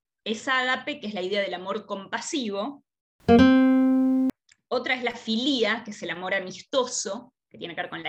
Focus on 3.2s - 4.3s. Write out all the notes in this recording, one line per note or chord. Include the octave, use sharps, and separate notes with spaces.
A#3
C4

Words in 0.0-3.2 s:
es ágape, que es la idea del amor compasivo.